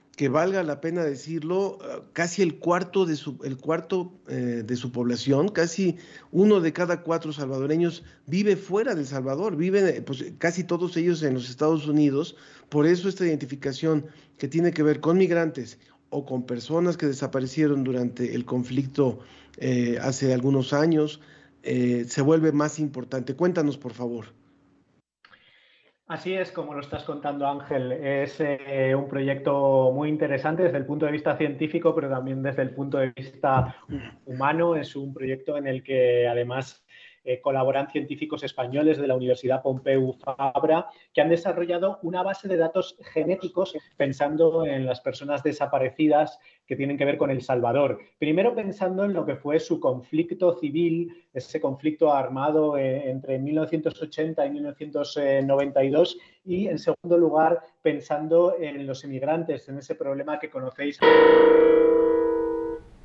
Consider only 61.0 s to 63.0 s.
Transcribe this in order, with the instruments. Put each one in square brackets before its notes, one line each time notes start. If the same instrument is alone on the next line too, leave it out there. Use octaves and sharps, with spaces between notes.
[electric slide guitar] E4 G#4 A#4 B4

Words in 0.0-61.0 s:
que valga la pena decirlo, eh, casi el cuarto de su, el cuarto eh, de su población, casi uno de cada cuatro salvadoreños vive fuera de El Salvador, viven eh, pues, casi todos ellos en los Estados Unidos, por eso esta identificación que tiene que ver con migrantes o con personas que desaparecieron durante el conflicto hace algunos años, se vuelve más importante. Cuéntanos, por favor. Así es, como lo estás contando Ángel, es eh, un proyecto muy interesante desde el punto de vista científico, pero también desde el punto de vista humano. Es un proyecto en el que además eh, colaboran científicos españoles de la Universidad Pompeu Fabra, que han desarrollado una base de datos genéticos pensando en las personas desaparecidas que tienen que ver con El Salvador. Primero pensando en lo que fue su conflicto civil, ese conflicto armado eh, entre 1980 y 1992, y en segundo lugar pensando en los inmigrantes, en ese problema que conocéis